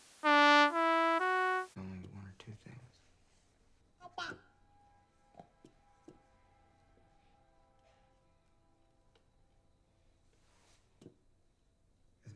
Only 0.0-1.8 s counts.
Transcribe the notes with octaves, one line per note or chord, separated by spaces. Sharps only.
D4
E4
F#4